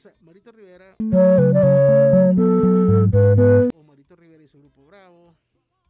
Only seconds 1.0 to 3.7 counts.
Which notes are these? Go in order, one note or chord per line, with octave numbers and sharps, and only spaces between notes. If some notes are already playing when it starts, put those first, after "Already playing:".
Already playing: A3
F#3 C#5
C#3 B4
D5
C#3 C#5
A3
F#3
B3 A4
F#3
G#2
G#2 B4
B3 B4